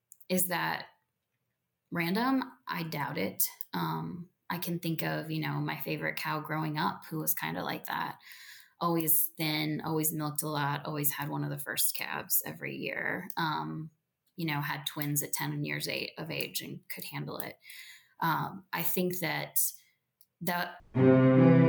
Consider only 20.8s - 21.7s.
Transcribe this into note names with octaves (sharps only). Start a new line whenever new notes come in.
C3
E3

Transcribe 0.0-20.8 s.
Is that random? I doubt it. Um, I can think of, you know, my favorite cow growing up who was kind of like that. Always thin, always milked a lot, always had one of the first calves every year. Um, you know, had twins at 10 years eight of age and could handle it. Um, I think that that